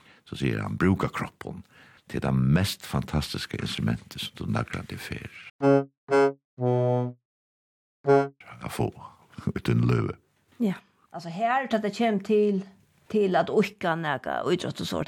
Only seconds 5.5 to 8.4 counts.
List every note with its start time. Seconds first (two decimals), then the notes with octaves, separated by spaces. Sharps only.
5.63 C#3
6.11 C#3
6.61 B2
8.07 C#3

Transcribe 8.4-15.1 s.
att få utan løve. Ja, alltså här tar det kem till till att orka näga och idrott och sånt.